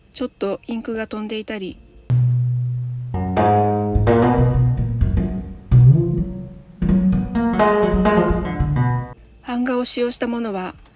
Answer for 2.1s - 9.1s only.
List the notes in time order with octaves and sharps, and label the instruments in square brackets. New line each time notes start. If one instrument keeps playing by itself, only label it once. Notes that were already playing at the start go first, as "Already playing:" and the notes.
Already playing: [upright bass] B2
F#2
G#2
G#2
A#2
B2
B2
B2
A#2
F#2
F#2
B2
F3
F#3
F3
F#3
B3
A#3
F#3
G#3
F#3
F#3
G#3
F3
F3
D3
D3
B2